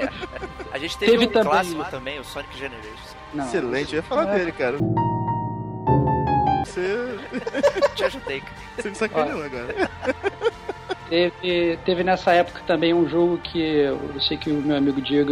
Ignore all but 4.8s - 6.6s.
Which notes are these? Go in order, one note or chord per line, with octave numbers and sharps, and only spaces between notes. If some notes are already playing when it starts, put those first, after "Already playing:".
Already playing: B1 A2 E3
A#5
A#5
E1 D2 C#3 A5
A5
G#5
G5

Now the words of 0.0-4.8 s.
é. A gente teve, teve um também... clássico também, o Sonic Generations. Não, Excelente, eu ia falar dele, cara.